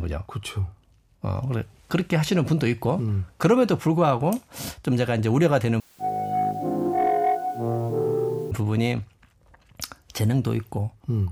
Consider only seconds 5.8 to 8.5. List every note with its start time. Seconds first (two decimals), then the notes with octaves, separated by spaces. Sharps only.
6.00 G#1 F#5
6.59 G#2 E3 C4 D4 F4
6.93 G#4 F5 F#5
7.57 A#2
7.90 B2 D#3 G4 A4